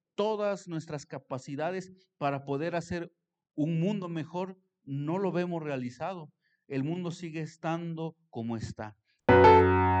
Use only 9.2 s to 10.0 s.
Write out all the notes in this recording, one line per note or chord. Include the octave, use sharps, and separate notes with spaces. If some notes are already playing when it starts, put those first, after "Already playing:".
F#2 B4
A4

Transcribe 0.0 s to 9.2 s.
todas nuestras capacidades para poder hacer un mundo mejor, no lo vemos realizado? El mundo sigue estando como está.